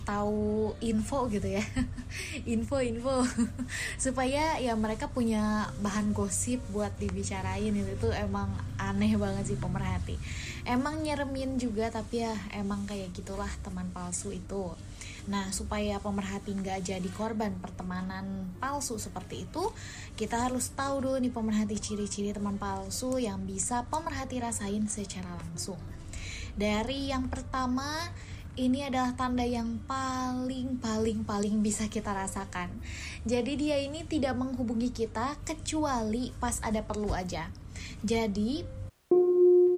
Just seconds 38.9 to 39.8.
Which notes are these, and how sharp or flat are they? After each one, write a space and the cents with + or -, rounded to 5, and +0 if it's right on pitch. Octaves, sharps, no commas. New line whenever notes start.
F4 +40